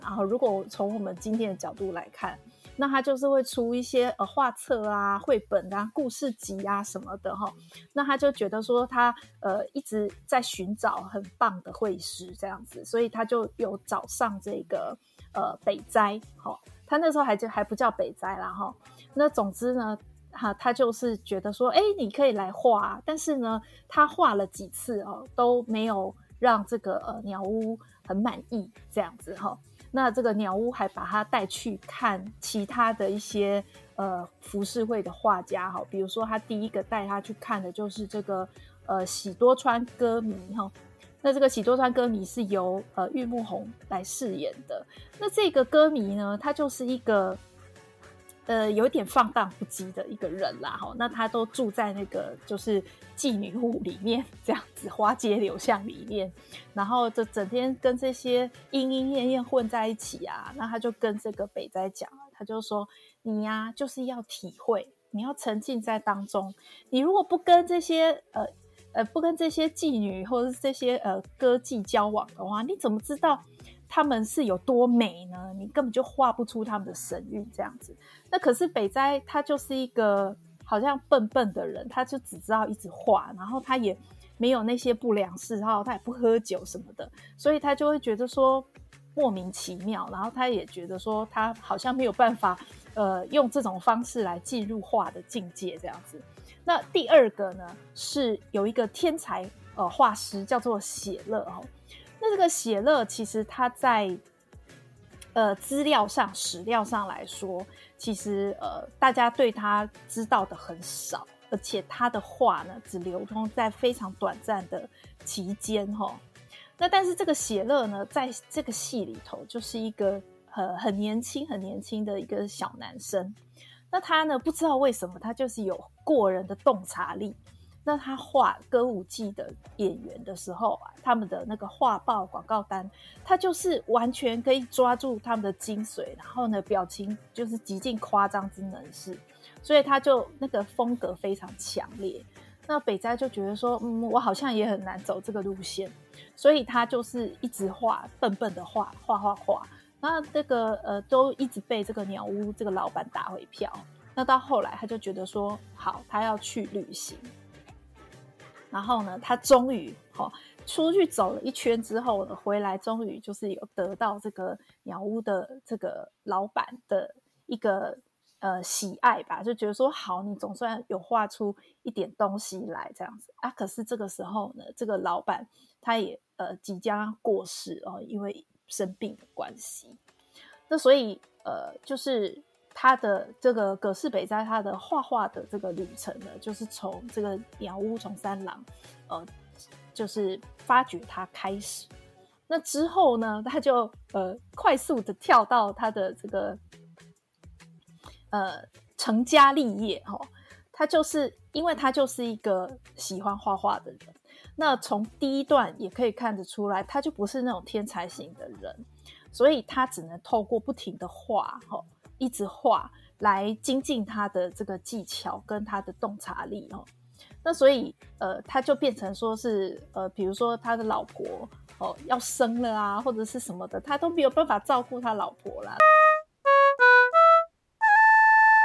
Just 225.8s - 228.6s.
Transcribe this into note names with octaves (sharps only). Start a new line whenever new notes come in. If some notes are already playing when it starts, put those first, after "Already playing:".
Already playing: D#5
C#5
B4
E5
A5
G#5
A5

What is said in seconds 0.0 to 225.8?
然后如果从我们今天的角度来看。那他就是会出一些呃画册啊、绘本啊、故事集啊什么的哈。那他就觉得说他呃一直在寻找很棒的绘师这样子，所以他就有找上这个呃北斋哈。他那时候还就还不叫北斋啦哈。那总之呢，哈他就是觉得说，哎，你可以来画，但是呢，他画了几次哦都没有让这个呃鸟屋很满意这样子哈。那这个鸟屋还把他带去看其他的一些呃浮世绘的画家哈，比如说他第一个带他去看的就是这个呃喜多川歌迷哈。那这个喜多川歌迷是由呃玉木宏来饰演的。那这个歌迷呢，他就是一个。呃，有点放荡不羁的一个人啦，哈，那他都住在那个就是妓女屋里面，这样子花街柳巷里面，然后就整天跟这些莺莺燕燕混在一起啊。那他就跟这个北斋讲，他就说：“你呀、就是要体会，你要沉浸在当中。你如果不跟这些呃呃不跟这些妓女或者是这些呃歌妓交往的话，你怎么知道？”他们是有多美呢？你根本就画不出他们的神韵这样子。那可是北斋他就是一个好像笨笨的人，他就只知道一直画，然后他也没有那些不良嗜好，他也不喝酒什么的，所以他就会觉得说，莫名其妙，然后他也觉得说他好像没有办法，呃，用这种方式来进入画的境界这样子。那第二个呢，是有一个天才呃画师叫做写乐哦。那这个写乐其实他在呃资料上史料上来说，其实呃大家对他知道的很少，而且他的画呢只流通在非常短暂的期间哈、那但是这个写乐呢，在这个戏里头就是一个很很年轻、很年轻的一个小男生。那他呢，不知道为什么，他就是有过人的洞察力。那他画歌舞伎的演员的时候啊，他们的那个画报广告单，他就是完全可以抓住他们的精髓，然后呢，表情就是极尽夸张之能事，所以他就那个风格非常强烈。那北斋就觉得说，嗯，我好像也很难走这个路线，所以他就是一直画，笨笨的画，画画画。那这个呃，都一直被这个鸟屋这个老板打回票。那到后来，他就觉得说，好，他要去旅行。然后呢，他终于好、哦、出去走了一圈之后呢，回来终于就是有得到这个鸟屋的这个老板的一个呃喜爱吧，就觉得说，好，你总算有画出一点东西来这样子啊。可是这个时候呢，这个老板他也呃即将过世哦，因为。生病的关系，那所以呃，就是他的这个葛饰北斋他的画画的这个旅程呢，就是从这个鸟屋从三郎，呃，就是发掘他开始。那之后呢，他就呃快速的跳到他的这个呃成家立业哈、哦，他就是因为他就是一个喜欢画画的人。那从第一段也可以看得出来，他就不是那种天才型的人，所以他只能透过不停的画，哈，一直画来精进他的这个技巧跟他的洞察力，哦。那所以，呃，他就变成说是，呃，比如说他的老婆哦要生了啊，或者是什么的，他都没有办法照顾他老婆啦。